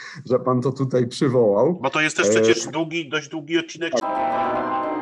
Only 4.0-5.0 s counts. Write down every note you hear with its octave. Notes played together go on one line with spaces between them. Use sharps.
G3 C4 D#4 E4
A#2 E5 A5
B2 C4 E4 D6
D#4 D5 F#5
C6
D3 D#4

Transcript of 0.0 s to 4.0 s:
że pan to tutaj przywołał. Bo to jest też przecież długi, dość długi odcinek tak.